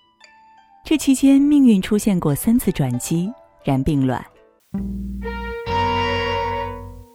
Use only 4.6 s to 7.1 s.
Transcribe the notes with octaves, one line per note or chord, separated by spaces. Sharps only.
A#1 G3
A#4
G1 F#2 B3 A#4 B4 C#5 A#5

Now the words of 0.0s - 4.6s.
这期间命运出现过三次转机，然并卵。